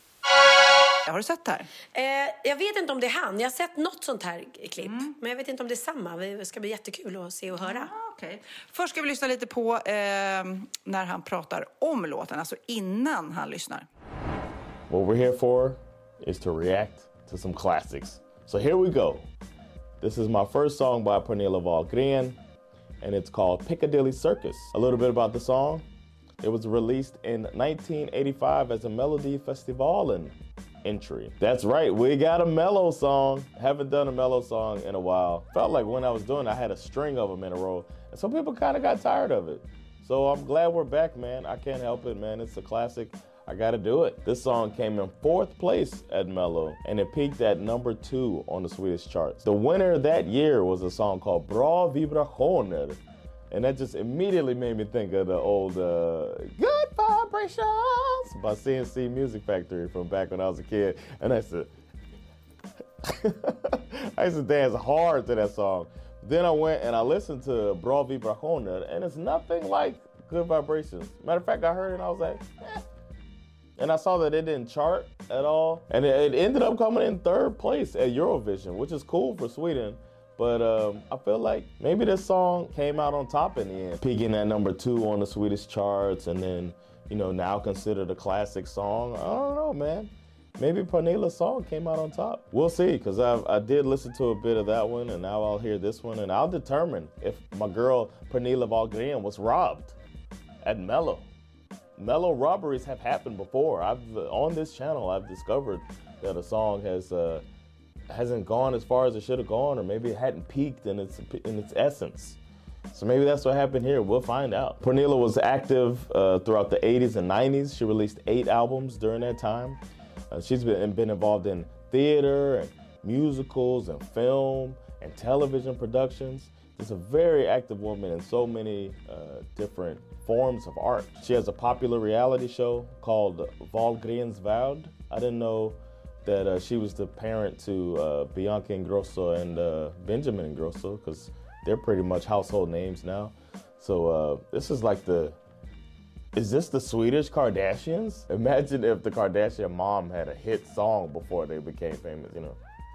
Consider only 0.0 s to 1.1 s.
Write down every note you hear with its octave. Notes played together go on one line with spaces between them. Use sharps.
C#5 F#5 G#5 B5 C#6 F6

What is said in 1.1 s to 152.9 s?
Har du sett det här? Eh, jag vet inte om det är han. Jag har sett något sånt här klipp. Mm. Men jag vet inte om det är samma. Det ska bli jättekul att se och höra. Ah, okej. Först ska vi lyssna lite på eh, när han pratar om låten, alltså innan han lyssnar. What we're here for is to react to some classics. So here we go. This is my first song by Pernilla Wahlgren, and it's called Piccadilly Circus. A little bit about the song. It was released in 1985 as a Melody Festivalen entry. That's right, we got a mellow song. Haven't done a mellow song in a while. Felt like when I was doing, I had a string of them in a row, and some people kind of got tired of it. So I'm glad we're back, man. I can't help it, man. It's a classic. I gotta do it. This song came in fourth place at Mello and it peaked at number two on the Swedish charts. The winner that year was a song called Bra Vibrationer. And that just immediately made me think of the old uh, Good Vibrations by CNC Music Factory from back when I was a kid. And I said, I used to dance hard to that song. Then I went and I listened to Bra Vibrationer, and it's nothing like Good Vibrations. Matter of fact, I heard it and I was like, eh. And I saw that it didn't chart at all. And it ended up coming in third place at Eurovision, which is cool for Sweden. But um, I feel like maybe this song came out on top in the end, peaking at number two on the Swedish charts, and then, you know, now considered a classic song. I don't know, man. Maybe Pernilla's song came out on top. We'll see, because I did listen to a bit of that one, and now I'll hear this one, and I'll determine if my girl Pernilla Wahlgren was robbed at Mello. Mellow robberies have happened before. I've on this channel I've discovered that a song has uh, hasn't gone as far as it should have gone, or maybe it hadn't peaked in its in its essence. So maybe that's what happened here. We'll find out. Pernilla was active uh, throughout the 80s and 90s. She released eight albums during that time. Uh, she's been been involved in theater and musicals and film and television productions. She's a very active woman in so many uh, different forms of art. She has a popular reality show called Valgrens Värld. I didn't know that uh, she was the parent to uh, Bianca Ingrosso and uh, Benjamin Ingrosso because they're pretty much household names now. So uh, this is like the. Is this the Swedish Kardashians? Imagine if the Kardashian mom had a hit song before they became famous, you know.